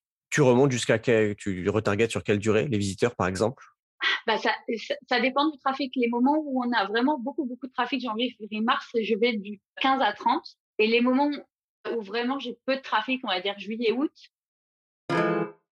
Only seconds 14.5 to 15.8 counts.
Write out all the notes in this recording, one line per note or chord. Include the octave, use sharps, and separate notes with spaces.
E3 F3 G#3 A4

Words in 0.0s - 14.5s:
remontes jusqu'à quel, tu retargetes sur quelle durée Les visiteurs, par exemple? Bah, ça, ça, ça dépend du trafic. Les moments où on a vraiment beaucoup, beaucoup de trafic, janvier, février, mars, je vais du 15 à 30. Et les moments où vraiment j'ai peu de trafic, on va dire juillet, août,